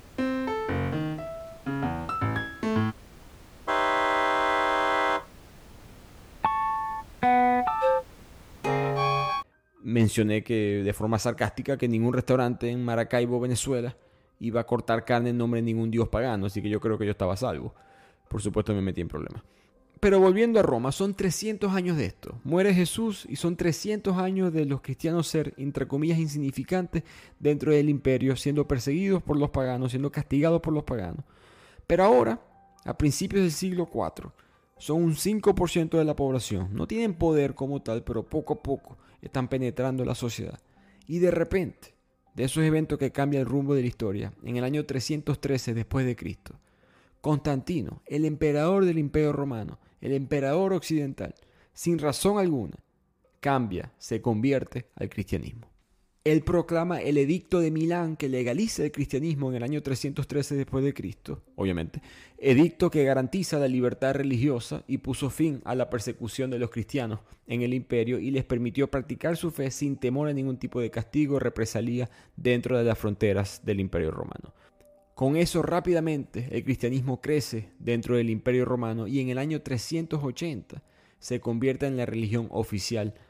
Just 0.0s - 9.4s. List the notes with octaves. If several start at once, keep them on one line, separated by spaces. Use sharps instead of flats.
C4
A4
F#1
D#3
E5
C#3
E2
E6
A1
G#6
A3
A2
D#4 G4 B4 C#5 E5 C6
A5 C#6
B3 F#5
A5 D6 E6
C5
C#3 C4 G#4 A#4 D5
G5 G#5 C#6